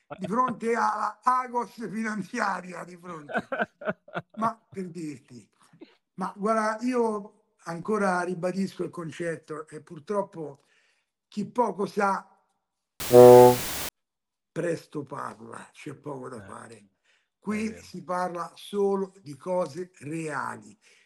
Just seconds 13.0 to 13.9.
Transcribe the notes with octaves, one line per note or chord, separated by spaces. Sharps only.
B2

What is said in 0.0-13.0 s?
Di fronte alla Agos finanziaria, di fronte. Ma per dirti, ma guarda, io ancora ribadisco il concetto e purtroppo chi poco sa